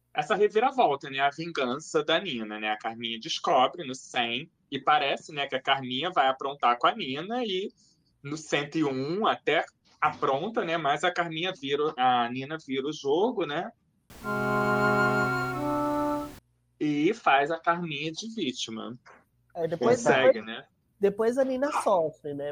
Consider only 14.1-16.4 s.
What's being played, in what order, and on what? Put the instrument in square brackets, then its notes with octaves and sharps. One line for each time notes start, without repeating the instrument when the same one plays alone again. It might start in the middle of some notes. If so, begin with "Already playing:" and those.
[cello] C3 F#4 [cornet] G#3 [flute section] C6 F6
[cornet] D4 [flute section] E6